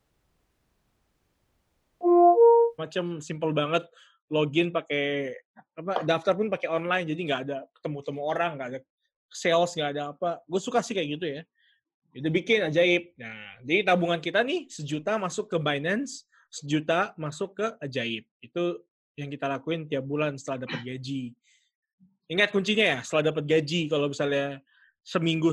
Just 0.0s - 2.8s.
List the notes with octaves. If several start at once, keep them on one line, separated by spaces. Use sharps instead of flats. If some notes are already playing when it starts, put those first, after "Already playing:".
F4
A#4